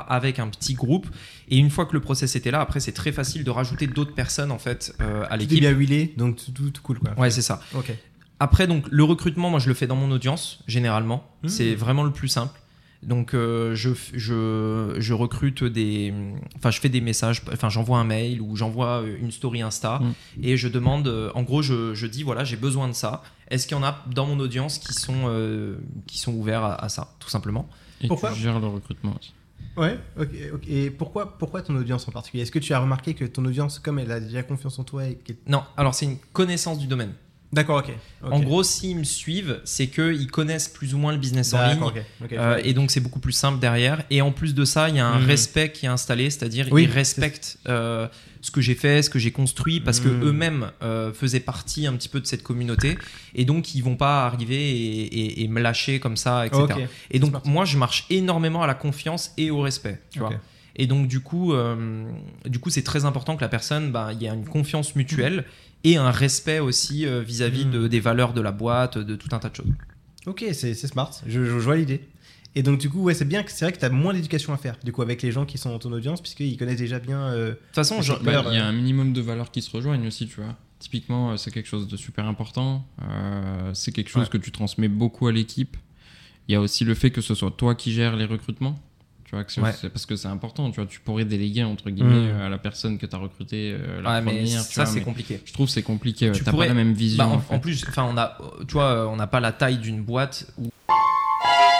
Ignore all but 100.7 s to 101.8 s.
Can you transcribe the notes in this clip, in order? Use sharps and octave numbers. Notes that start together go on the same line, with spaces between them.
A5 C6 C#6
F5 G#5 B5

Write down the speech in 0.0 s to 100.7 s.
avec un petit groupe. Et une fois que le process était là, après c'est très facile de rajouter d'autres personnes en fait à l'équipe. bien huilé, donc tout, tout, tout cool quoi. Ouais, c'est ça. Ok. Après, donc, le recrutement, moi, je le fais dans mon audience, généralement. Mmh. C'est vraiment le plus simple. Donc, euh, je, je, je recrute des. Enfin, je fais des messages. Enfin, j'envoie un mail ou j'envoie euh, une story Insta Mmh. et je demande. euh, En gros, je, je dis voilà, j'ai besoin de ça. Est-ce qu'il y en a dans mon audience qui sont, euh, qui sont ouverts à, à ça, tout simplement et Pourquoi tu gères le recrutement aussi. Ouais, ok, ok. Et pourquoi, pourquoi ton audience en particulier? Est-ce que tu as remarqué que ton audience, comme elle a déjà confiance en toi et Non, alors, c'est une connaissance du domaine. D'accord, ok. ok. En gros, s'ils me suivent, c'est qu'ils connaissent plus ou moins le business en ligne. D'accord, ok. ok, je Euh, et donc c'est beaucoup plus simple derrière. Et en plus de ça, il y a un Mhm. respect qui est installé, c'est-à-dire Oui, ils respectent euh, ce que j'ai fait, ce que j'ai construit, parce que Mhm. eux-mêmes euh, faisaient partie un petit peu de cette communauté, et donc ils vont pas arriver et, et- et me lâcher comme ça, etc. Et donc moi, je marche énormément à la confiance et au respect, tu vois. Et donc du coup, du coup, c'est très important que la personne, bah, il y a une confiance mutuelle et un respect aussi euh, vis-à-vis de- des valeurs de la boîte, de tout un tas de choses. Ok, c'est smart. Je, je, je vois l'idée. Et donc, du coup, ouais, c'est bien que c'est vrai que tu as moins d'éducation à faire, du coup, avec les gens qui sont dans ton audience, puisqu'ils connaissent déjà bien. euh, De toute façon, Bah, Il y a euh. un minimum de valeurs qui se rejoignent aussi, tu vois. Typiquement, c'est quelque chose de super important. Euh, c'est quelque chose Ouais. que tu transmets beaucoup à l'équipe. Il y a aussi le fait que ce soit toi qui gères les recrutements. Tu vois, Ouais. parce que c'est important. Tu vois, tu pourrais déléguer entre guillemets Mm. à la personne que tu as recrutée euh, la Ouais, mais première. tu ça c'est mais compliqué. Je trouve c'est compliqué. Tu pourrais- pas la même vision. Bah, en, en fait. en plus, enfin, on a, tu vois, on n'a pas la taille d'une boîte où